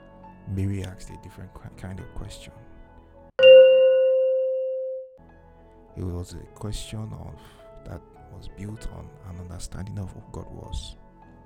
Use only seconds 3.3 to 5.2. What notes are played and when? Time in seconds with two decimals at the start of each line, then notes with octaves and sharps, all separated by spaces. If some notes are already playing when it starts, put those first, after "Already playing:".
3.39 C5 F7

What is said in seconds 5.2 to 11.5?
It was a question of that was built on an understanding of who God was.